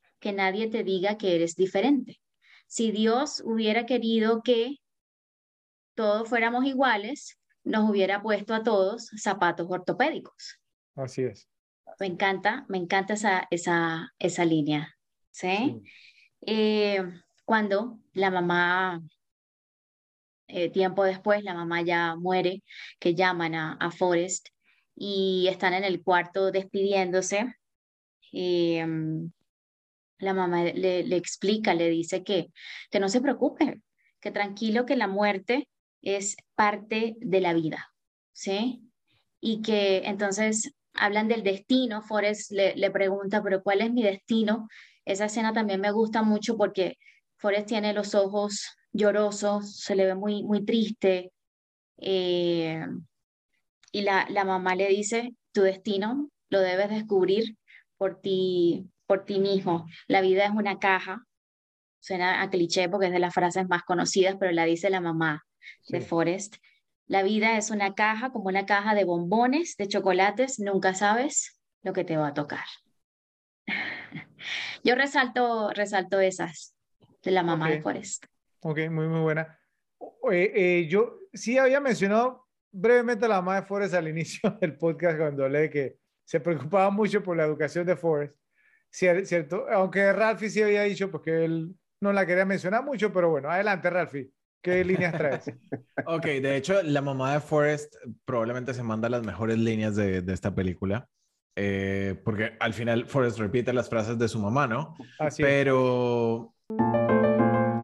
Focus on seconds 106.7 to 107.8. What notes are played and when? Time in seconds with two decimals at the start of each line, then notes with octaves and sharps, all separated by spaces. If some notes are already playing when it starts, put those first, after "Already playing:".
Already playing: A3
106.79 A#2 A5
106.94 D5
107.09 A3 C5
107.23 D5
107.39 A#2 C5
107.54 C5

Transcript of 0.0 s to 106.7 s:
que nadie te diga que eres diferente. Si Dios hubiera querido que todos fuéramos iguales, nos hubiera puesto a todos zapatos ortopédicos. Así es. Me encanta, me encanta esa, esa, esa línea. ¿sí? Eh, cuando la mamá, eh, tiempo después, la mamá ya muere, que llaman a, a Forrest y están en el cuarto despidiéndose. Eh, la mamá le, explica, le dice que, que no se preocupe, que tranquilo, que la muerte es parte de la vida, ¿sí? Y que entonces hablan del destino, Forrest le pregunta, pero ¿cuál es mi destino? Esa escena también me gusta mucho porque Forrest tiene los ojos llorosos, se le ve muy, muy triste. Eh, y la, la mamá le dice, tu destino lo debes descubrir por ti, por ti mismo. La vida es una caja. Suena a cliché porque es de las frases más conocidas, pero la dice la mamá de Forrest. La vida es una caja, como una caja de bombones, de chocolates, nunca sabes lo que te va a tocar. Yo resalto, resalto esas de la mamá de Forrest. Ok, muy, muy buena. Eh, yo sí había mencionado brevemente a la mamá de Forrest al inicio del podcast cuando hablé que se preocupaba mucho por la educación de Forrest. Cierto, aunque Ralphie sí había dicho porque él no la quería mencionar mucho, pero bueno, adelante Ralphie. ¿Qué líneas traes? ok, de hecho, la mamá de Forrest probablemente se manda las mejores líneas de, de esta película. Eh, porque al final Forrest repite las frases de su mamá, ¿no? Así Pero,